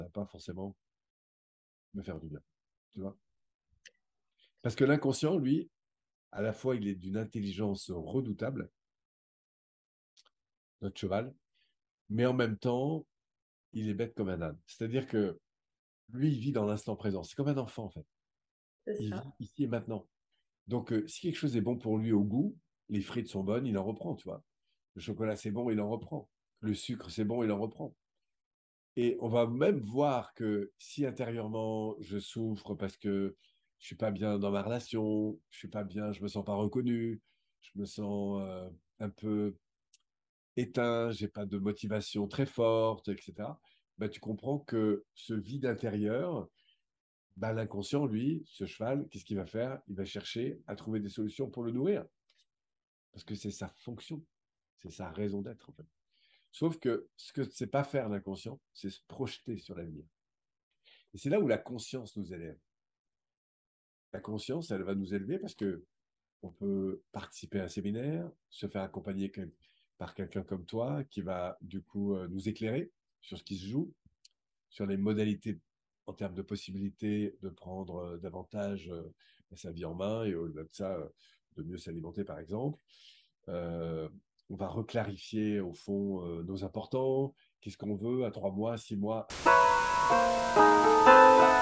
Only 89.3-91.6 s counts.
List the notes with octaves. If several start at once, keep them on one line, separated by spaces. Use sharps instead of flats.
B4 C#5 E5 A#5
A#3 C5
G#3 D#4
A4
C4 B4 A5 C6
B4 E5 F#5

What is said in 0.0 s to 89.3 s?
ne va pas forcément me faire du bien, tu vois. Parce que l'inconscient, lui, à la fois, il est d'une intelligence redoutable, notre cheval, mais en même temps, il est bête comme un âne. C'est-à-dire que lui, il vit dans l'instant présent. C'est comme un enfant, en fait. Il vit ici et maintenant. Donc, euh, si quelque chose est bon pour lui au goût, les frites sont bonnes, il en reprend, tu vois. Le chocolat, c'est bon, il en reprend. Le sucre, c'est bon, il en reprend. Et on va même voir que si intérieurement, je souffre parce que je suis pas bien dans ma relation, je suis pas bien, je me sens pas reconnu, je me sens euh, un peu éteint, j'ai pas de motivation très forte, etc. Bah, tu comprends que ce vide intérieur, bah, l'inconscient, lui, ce cheval, qu'est-ce qu'il va faire? Il va chercher à trouver des solutions pour le nourrir. Parce que c'est sa fonction, c'est sa raison d'être, en fait. Sauf que ce que c'est pas faire l'inconscient, c'est se projeter sur l'avenir. Et c'est là où la conscience nous élève. La conscience, elle va nous élever parce que on peut participer à un séminaire, se faire accompagner par quelqu'un comme toi qui va du coup euh, nous éclairer sur ce qui se joue, sur les modalités en termes de possibilités de prendre euh, davantage euh, sa vie en main et au-delà de ça, de mieux s'alimenter par exemple. on va reclarifier au fond nos importants, qu'est-ce qu'on veut à trois mois, six mois,